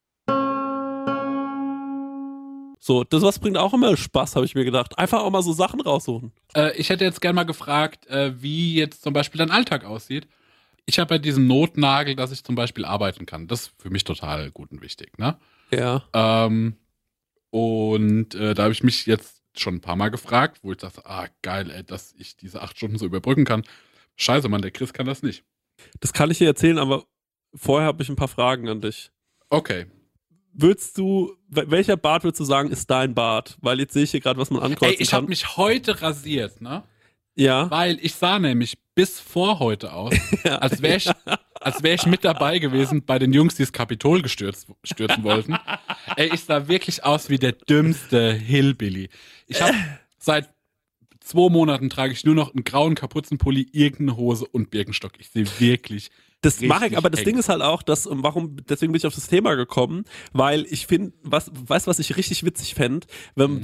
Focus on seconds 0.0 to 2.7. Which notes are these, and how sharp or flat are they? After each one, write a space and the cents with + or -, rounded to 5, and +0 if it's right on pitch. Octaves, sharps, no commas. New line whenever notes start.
C#4 -35
C#4 -15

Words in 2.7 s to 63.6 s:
So, das was bringt auch immer Spaß, habe ich mir gedacht. Einfach auch mal so Sachen raussuchen. Äh, ich hätte jetzt gerne mal gefragt, äh, wie jetzt zum Beispiel dein Alltag aussieht. Ich habe ja diesen Notnagel, dass ich zum Beispiel arbeiten kann. Das ist für mich total gut und wichtig. Ne? Ja. Ähm, und äh, da habe ich mich jetzt schon ein paar Mal gefragt, wo ich dachte, ah, geil, ey, dass ich diese acht Stunden so überbrücken kann. Scheiße, Mann, der Chris kann das nicht. Das kann ich dir erzählen, aber vorher habe ich ein paar Fragen an dich. Okay. würdest du, wel- welcher Bart würdest du sagen, ist dein Bart? Weil jetzt sehe ich hier gerade, was man ankreuzen Ey, ich habe mich heute rasiert, ne? ja. Weil ich sah nämlich bis vor heute aus, als wäre ich, als wäre ich mit dabei gewesen bei den Jungs, die das Kapitol gestürzt, stürzen wollten. Ey, ich sah wirklich aus wie der dümmste Hillbilly. Ich habe seit zwei Monaten trage ich nur noch einen grauen Kapuzenpulli, irgendeine Hose und Birkenstock. Ich sehe wirklich Das mache ich, aber das eng. Ding ist halt auch, dass, um, warum, deswegen bin ich auf das Thema gekommen, weil ich finde, was, weißt was ich richtig witzig fände, wenn Mhm.